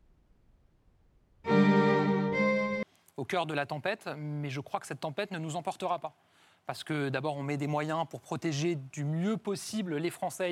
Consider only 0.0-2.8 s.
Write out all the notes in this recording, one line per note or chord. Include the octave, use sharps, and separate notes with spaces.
D3 G3 G#3 G4 A#4
G#3 C5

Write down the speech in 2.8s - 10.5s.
au cœur de la tempête, mais je crois que cette tempête ne nous emportera pas. Parce que d'abord, on met des moyens pour protéger du mieux possible les Français et